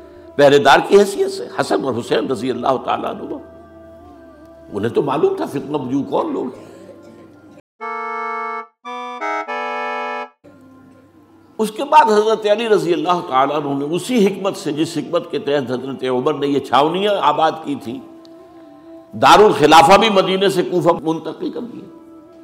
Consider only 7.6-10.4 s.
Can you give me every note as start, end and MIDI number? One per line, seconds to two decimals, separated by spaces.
7.81 8.60 58
7.81 8.60 69
8.85 9.18 59
8.85 9.18 86
9.20 9.41 63
9.20 9.41 68
9.20 9.41 76
9.20 9.41 78
9.48 10.23 59
9.48 10.23 69
9.48 10.23 74
9.48 10.23 80